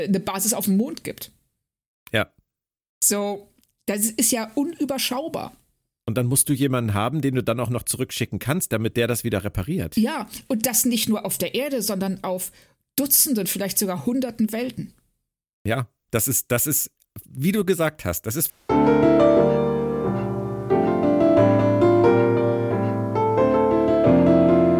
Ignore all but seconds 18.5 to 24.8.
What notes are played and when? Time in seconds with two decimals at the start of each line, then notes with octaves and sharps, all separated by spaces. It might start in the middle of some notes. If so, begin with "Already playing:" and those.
18.69 D2 D3 A3 C4 A4
18.86 A#4
19.03 E4
19.20 D5
19.36 D2 D3 G3 A#3
20.03 C2 A#2 G3
20.70 G2 F3 A3 C4 G4
20.87 F4
21.03 D4
21.20 E4
21.37 A2 G3 C4 D4
21.59 D4
21.81 F4
22.04 A#2 G3 C4 A#4
22.37 D5
22.71 A2 G3 C4
23.15 A4
23.37 D2 D3 A3 C4 C5
23.54 A4
23.71 E4
23.88 E4
24.04 F2 C3 F3 A#3 D4
24.26 E4
24.48 F4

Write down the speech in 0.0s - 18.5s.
eine Basis auf dem Mond gibt. So, das ist ja unüberschaubar. Und dann musst du jemanden haben, den du dann auch noch zurückschicken kannst, damit der das wieder repariert. Ja, und das nicht nur auf der Erde, sondern auf Dutzenden, vielleicht sogar Hunderten Welten. Ja, das ist, das ist, wie du gesagt hast, das ist